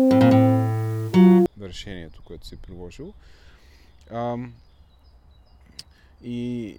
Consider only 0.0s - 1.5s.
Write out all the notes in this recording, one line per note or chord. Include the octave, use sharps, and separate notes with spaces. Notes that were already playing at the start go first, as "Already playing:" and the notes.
Already playing: C4
A2
A#2
A2
F#3 F4